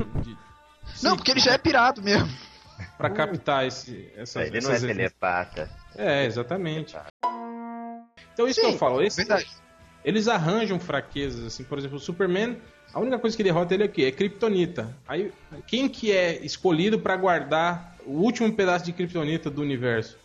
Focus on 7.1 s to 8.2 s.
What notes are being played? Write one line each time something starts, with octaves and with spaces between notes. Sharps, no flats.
A#3 F4 B5